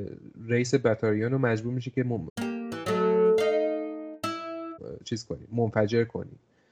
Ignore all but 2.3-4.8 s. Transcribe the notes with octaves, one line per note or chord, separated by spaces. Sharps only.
A#3 G4
E3
F#3 A3
D#4 F5
E4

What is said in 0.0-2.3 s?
race Batarian رو مجبور میشه که